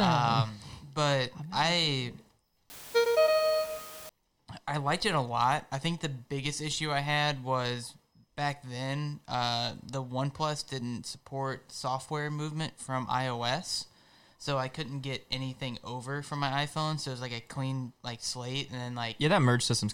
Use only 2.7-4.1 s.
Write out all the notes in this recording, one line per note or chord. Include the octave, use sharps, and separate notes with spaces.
A#4
A#4
D#5
D#5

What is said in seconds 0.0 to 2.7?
Um, but I